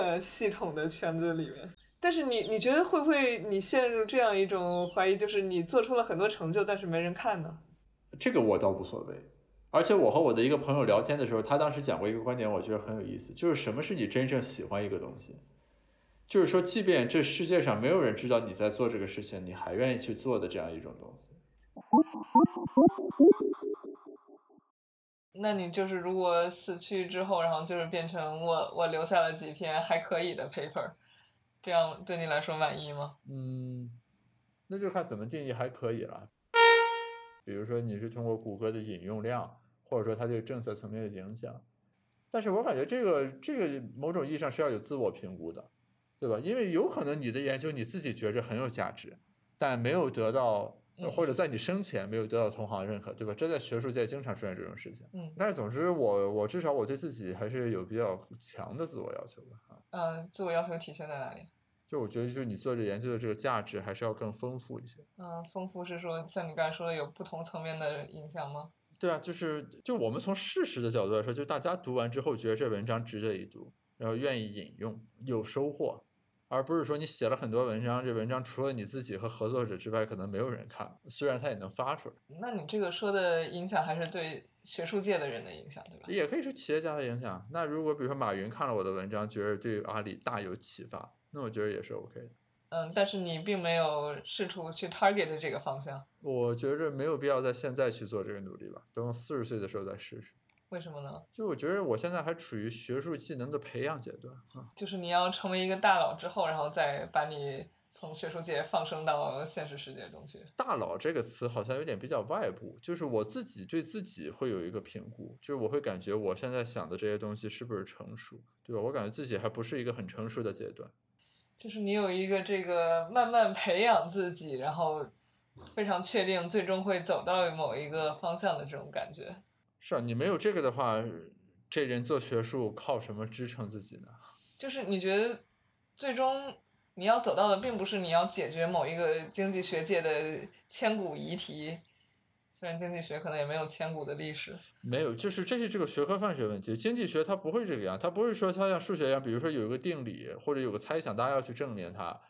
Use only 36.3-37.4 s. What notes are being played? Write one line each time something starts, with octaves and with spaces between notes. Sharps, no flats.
A#4